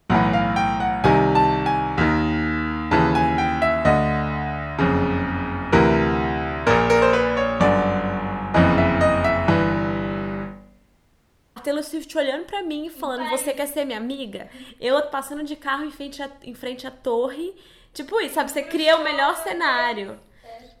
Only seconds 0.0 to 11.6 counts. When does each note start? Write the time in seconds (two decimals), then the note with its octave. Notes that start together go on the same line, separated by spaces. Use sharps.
0.10 B1 A2 E3 F#5
0.33 F5
0.56 G5
0.80 F#5
1.04 C2 C3 D#3 G#5
1.35 A5
1.66 G#5
1.98 D#2 D#3
2.91 D#2 C#3 E3 A5
3.15 G#5
3.38 G5
3.62 E5
3.85 D2 D3 D#5
4.79 F#1 F2 C#3
5.72 D2 C3 E3 A#4
6.67 A#1 A#2 A#4
6.90 A#4
7.02 C5
7.13 B4
7.37 C#5
7.60 G1 F#2 D3 D5
8.54 F#1 F2 C#3 E3 D#5
8.78 E5
9.01 D#5
9.24 E5
9.48 G1 G2 E3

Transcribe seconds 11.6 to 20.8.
Taylor Swift olhando para mim e falando: Você quer ser minha amiga? Eu passando de carro em frente, a, em frente à torre. Tipo isso, sabe? Você cria o melhor cenário. É.